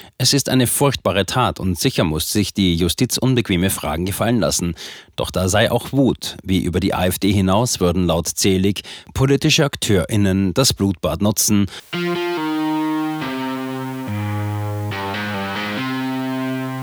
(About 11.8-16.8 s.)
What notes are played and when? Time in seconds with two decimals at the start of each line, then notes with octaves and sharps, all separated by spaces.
11.95 F3
12.16 F3
12.37 D#3
13.22 C3
14.08 G#2
14.92 G2
15.14 G#2
15.35 G2
15.56 G#2
15.77 C3